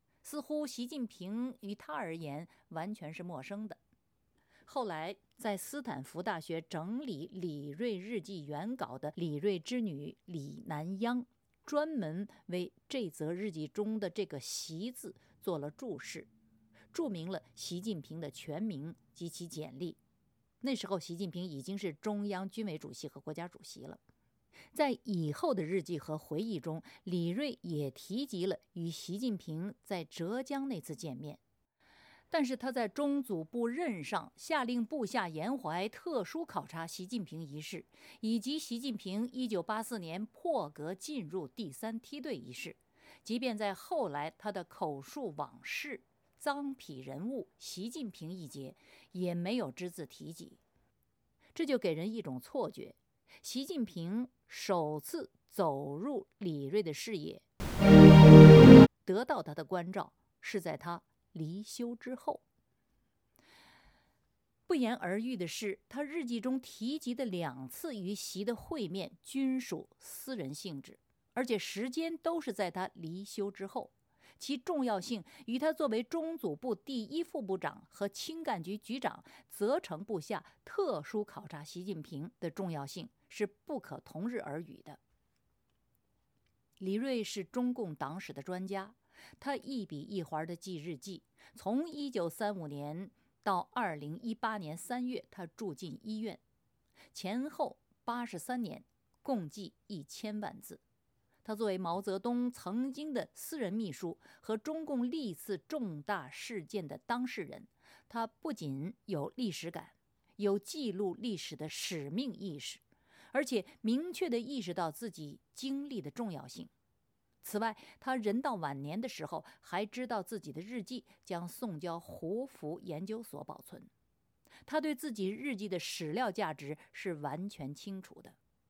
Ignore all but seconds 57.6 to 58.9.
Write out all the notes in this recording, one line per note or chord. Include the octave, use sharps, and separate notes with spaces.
D#2 D#3 G3 A#4
A#2 G#3 C4